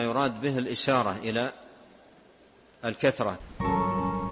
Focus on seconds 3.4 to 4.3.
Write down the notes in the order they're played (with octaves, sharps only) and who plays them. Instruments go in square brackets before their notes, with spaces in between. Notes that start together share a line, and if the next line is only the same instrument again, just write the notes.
[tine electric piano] G#1 C#6 [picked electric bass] A#2 F#3 G3 [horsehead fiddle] C#4 [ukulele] A4 A#4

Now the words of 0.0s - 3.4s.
يراد به الإشارة إلى الكثرة